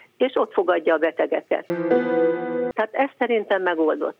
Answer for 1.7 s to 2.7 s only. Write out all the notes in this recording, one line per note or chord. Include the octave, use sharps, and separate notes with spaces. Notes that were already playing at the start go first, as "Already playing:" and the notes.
Already playing: E3 F3
B3